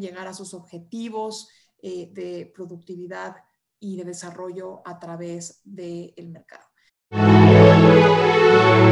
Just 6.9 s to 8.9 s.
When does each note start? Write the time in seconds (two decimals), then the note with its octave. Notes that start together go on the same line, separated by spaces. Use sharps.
7.10 G#2 E3 F#4 A4
7.45 A4 C#5
7.79 G#4 B4
8.13 F#4 A4
8.47 A2 F#3